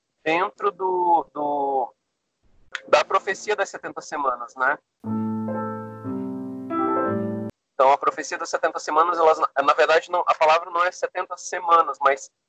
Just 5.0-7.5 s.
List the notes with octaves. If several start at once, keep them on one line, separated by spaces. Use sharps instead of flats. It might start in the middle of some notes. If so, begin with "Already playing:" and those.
A2 A3
C5
A4
C3 G3
E4
G4
A4
C5
A2 G3 D5